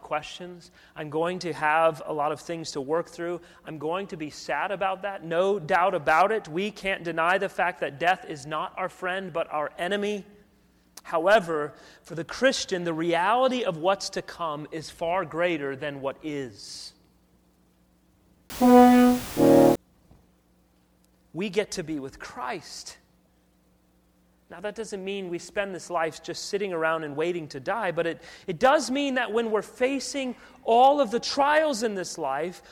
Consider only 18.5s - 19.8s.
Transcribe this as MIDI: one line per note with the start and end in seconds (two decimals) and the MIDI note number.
18.61 19.12 59
19.37 19.70 46
19.37 19.70 51
19.37 19.70 61